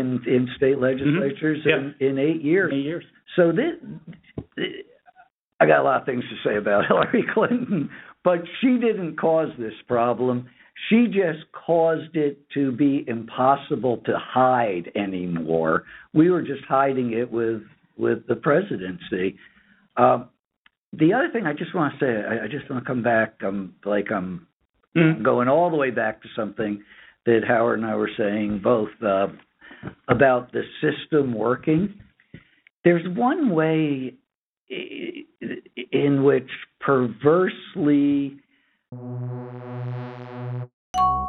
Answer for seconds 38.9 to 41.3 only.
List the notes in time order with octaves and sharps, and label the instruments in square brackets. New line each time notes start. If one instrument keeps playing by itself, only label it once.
[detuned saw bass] B2
[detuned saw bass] C2 [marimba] F#5 C#6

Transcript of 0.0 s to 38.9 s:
in in state legislatures mm-hmm. yeah. in, in eight years. Eight years. So this, I got a lot of things to say about Hillary Clinton, but she didn't cause this problem. She just caused it to be impossible to hide anymore. We were just hiding it with with the presidency. Uh, the other thing I just want to say, I, I just want to come back. I'm like I'm mm. going all the way back to something that Howard and I were saying both uh, about the system working there's one way in which perversely